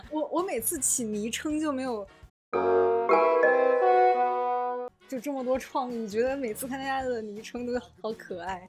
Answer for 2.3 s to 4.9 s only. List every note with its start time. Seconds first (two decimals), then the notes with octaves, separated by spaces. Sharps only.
2.53 F#2 A#3 A4
3.09 E4 G4 A#4 B4 G#5
3.43 C4 D#5
3.81 F#4
4.15 B3